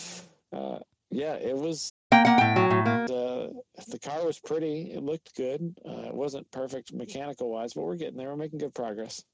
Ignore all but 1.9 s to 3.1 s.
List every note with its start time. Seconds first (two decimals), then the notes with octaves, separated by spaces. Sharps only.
2.12 A#3 G5
2.25 A#3 F#5
2.38 A2 G5
2.56 F#3
2.70 A2
2.86 A#3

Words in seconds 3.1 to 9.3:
Uh, the car was pretty. It looked good. Uh, it wasn't perfect mechanical wise, but we're getting there. We're making good progress.